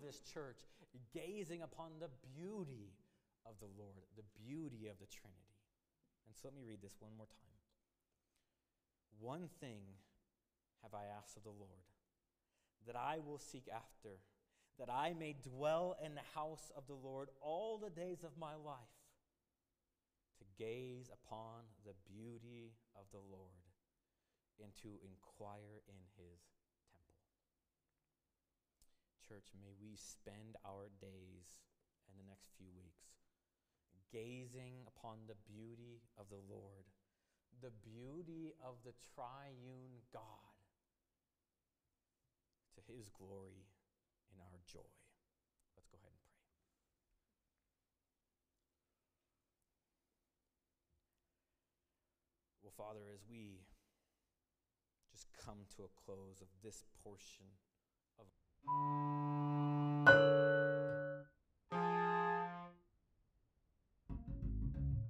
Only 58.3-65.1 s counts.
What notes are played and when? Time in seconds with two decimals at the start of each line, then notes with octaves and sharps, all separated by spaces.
58.67 D3 B5
60.07 A4 A#4 C#5 E6 F#6
61.72 F3 F4 G#4 A5
64.10 A#3
64.28 A1
64.42 G#1
64.62 C2
64.74 C#2
64.91 A2